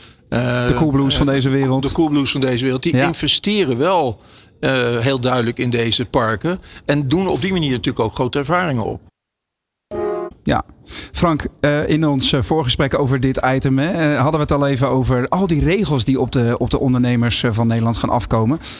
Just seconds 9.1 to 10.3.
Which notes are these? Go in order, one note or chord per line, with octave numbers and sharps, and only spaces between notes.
G#3 F4 F#4 D#5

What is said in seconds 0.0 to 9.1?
Uh, de Coolblues van deze wereld. De Coolblues van deze wereld. Die investeren wel uh, heel duidelijk in deze parken. En doen op die manier natuurlijk ook grote ervaringen op.